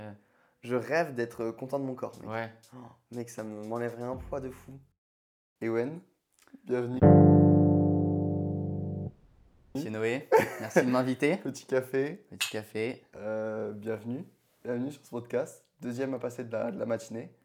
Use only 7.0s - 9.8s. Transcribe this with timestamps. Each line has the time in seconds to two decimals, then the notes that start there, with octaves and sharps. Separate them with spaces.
7.02 G2 D3 F3